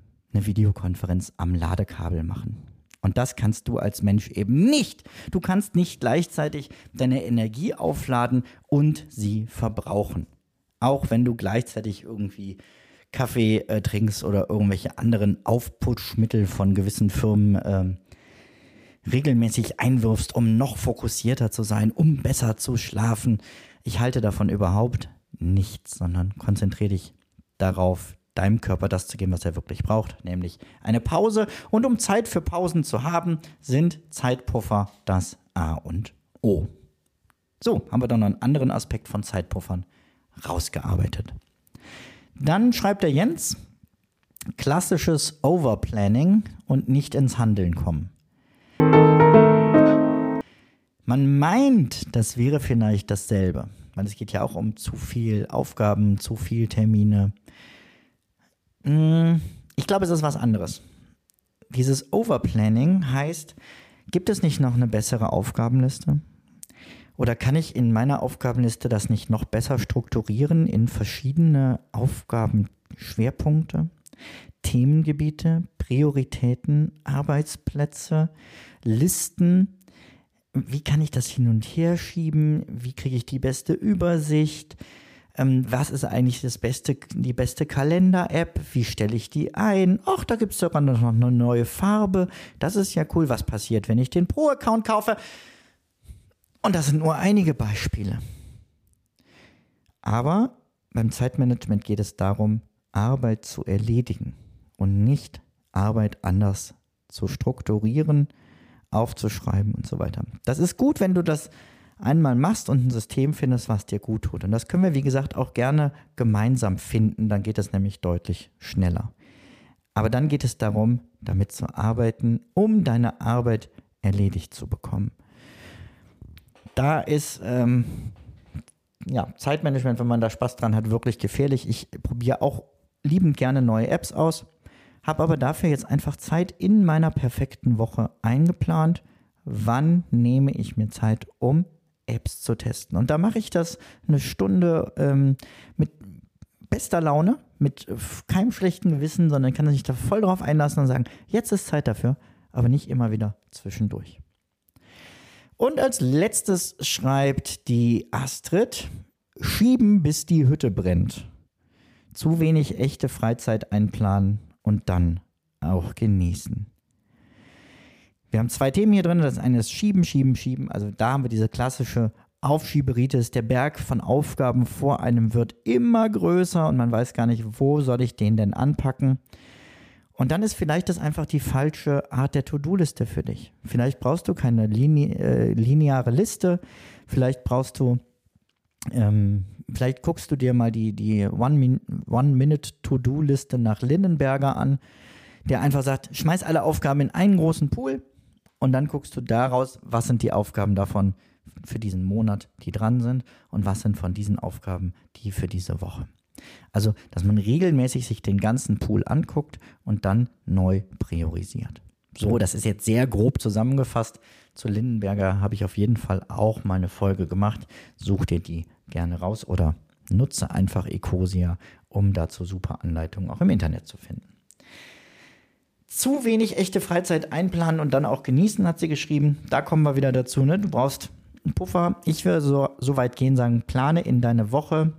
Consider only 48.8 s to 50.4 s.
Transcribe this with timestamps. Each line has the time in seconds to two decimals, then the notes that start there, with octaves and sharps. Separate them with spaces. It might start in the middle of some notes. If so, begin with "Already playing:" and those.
Already playing: D#3 C4 A4
48.93 D#3 A4
49.20 A#4
49.34 A3
49.74 C4 D#4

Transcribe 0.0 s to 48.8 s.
eine Videokonferenz am Ladekabel machen. Und das kannst du als Mensch eben nicht. Du kannst nicht gleichzeitig deine Energie aufladen und sie verbrauchen. Auch wenn du gleichzeitig irgendwie Kaffee äh, trinkst oder irgendwelche anderen Aufputschmittel von gewissen Firmen äh, regelmäßig einwirfst, um noch fokussierter zu sein, um besser zu schlafen. Ich halte davon überhaupt nichts, sondern konzentriere dich darauf, deinem Körper das zu geben, was er wirklich braucht, nämlich eine Pause. Und um Zeit für Pausen zu haben, sind Zeitpuffer das A und O. So, haben wir dann einen anderen Aspekt von Zeitpuffern rausgearbeitet. Dann schreibt der Jens, klassisches Overplanning und nicht ins Handeln kommen.